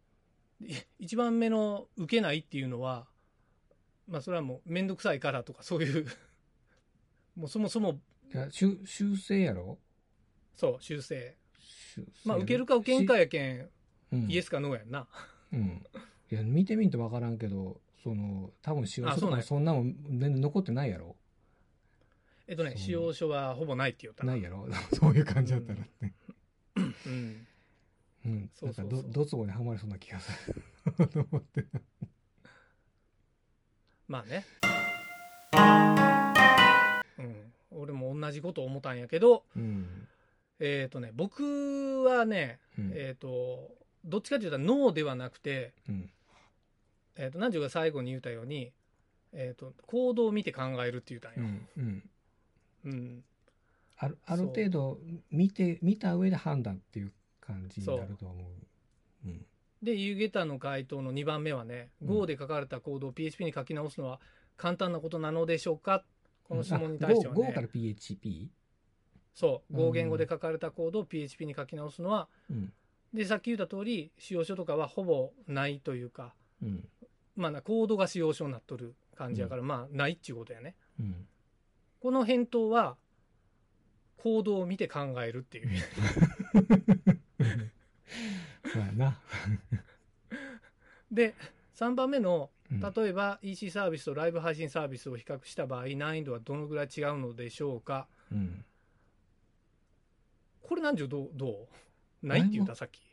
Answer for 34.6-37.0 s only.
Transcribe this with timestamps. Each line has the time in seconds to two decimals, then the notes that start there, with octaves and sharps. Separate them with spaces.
34.63 F5
35.53 D#3 G#3
35.97 C#4
36.35 C4 D#5
36.58 B4